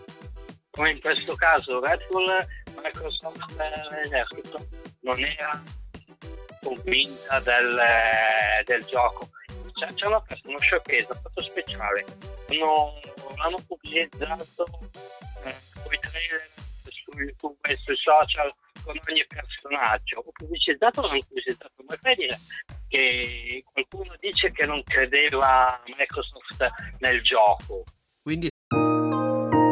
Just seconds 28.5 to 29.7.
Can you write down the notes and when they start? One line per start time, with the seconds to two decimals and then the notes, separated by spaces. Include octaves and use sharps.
28.71 A#2 A#3 D#4 D#6
29.12 C5
29.52 A#2 A#3 D#4 A#5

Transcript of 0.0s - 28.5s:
Come in questo caso Red Bull Microsoft eh, ha scritto non era convinta del, eh, del gioco Cioè, ci hanno preso uno showcase fatto speciale hanno, hanno pubblicizzato eh, quei trailer su YouTube e sui social con ogni personaggio ho pubblicizzato o non pubblicizzato come fai a dire che qualcuno dice che non credeva Microsoft nel gioco Quindi